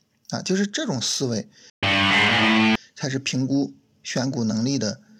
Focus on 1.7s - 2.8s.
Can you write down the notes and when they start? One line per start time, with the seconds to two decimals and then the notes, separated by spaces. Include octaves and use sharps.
1.83 G2
2.10 G#2
2.29 A#2
2.38 A2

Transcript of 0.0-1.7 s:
啊，就是这种思维